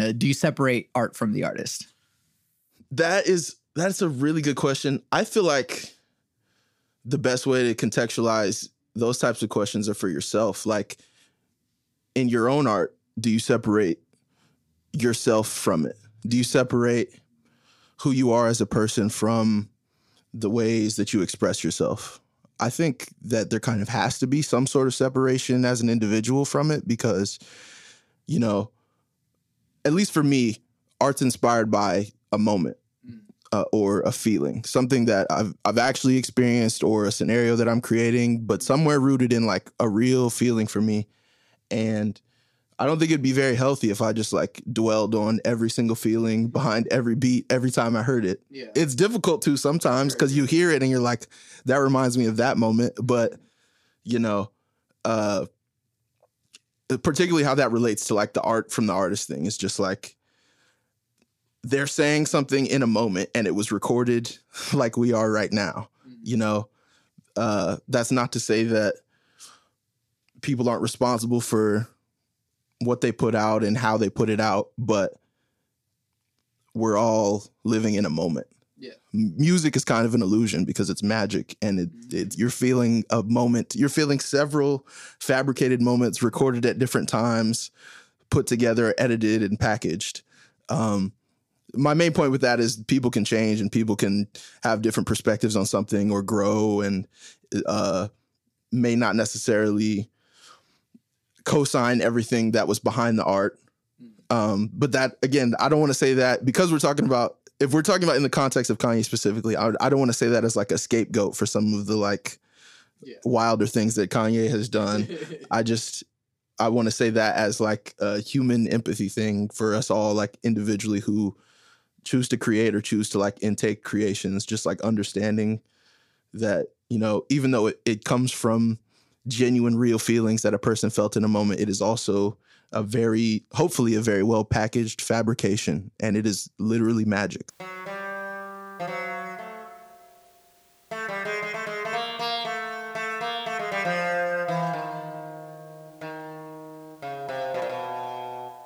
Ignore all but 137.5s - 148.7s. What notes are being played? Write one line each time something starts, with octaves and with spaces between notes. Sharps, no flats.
F#3
G3
F3
F#3
A3
A3
G3
G#3
G#3
A3
G#3
A3
A#3
A#3
A3
A3
A#3
A3
G#3
G3
F3
E3
D#3
D#3
C#3
C3
B2
A#2
B2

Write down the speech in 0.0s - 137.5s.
Uh, do you separate art from the artist? That is that's a really good question. I feel like the best way to contextualize those types of questions are for yourself. Like in your own art, do you separate yourself from it? Do you separate who you are as a person from the ways that you express yourself? I think that there kind of has to be some sort of separation as an individual from it because, you know, at least for me, art's inspired by a moment uh, or a feeling, something that I've I've actually experienced or a scenario that I'm creating, but somewhere rooted in like a real feeling for me. And I don't think it'd be very healthy if I just like dwelled on every single feeling behind every beat every time I heard it. Yeah. It's difficult to sometimes because you hear it and you're like, that reminds me of that moment. But you know, uh particularly how that relates to like the art from the artist thing is just like they're saying something in a moment and it was recorded like we are right now. You know, uh that's not to say that people aren't responsible for what they put out and how they put it out, but we're all living in a moment. Yeah. Music is kind of an illusion because it's magic and it, it you're feeling a moment, you're feeling several fabricated moments recorded at different times, put together, edited and packaged. Um my main point with that is people can change and people can have different perspectives on something or grow and uh may not necessarily co-sign everything that was behind the art. Um, but that again, I don't want to say that because we're talking about if we're talking about in the context of Kanye specifically, I, I don't want to say that as like a scapegoat for some of the like Yeah. wilder things that Kanye has done. I just I want to say that as like a human empathy thing for us all, like individually who choose to create or choose to like intake creations, just like understanding that, you know, even though it, it comes from genuine, real feelings that a person felt in a moment, it is also a very, hopefully, a very well packaged fabrication, and it is literally magic.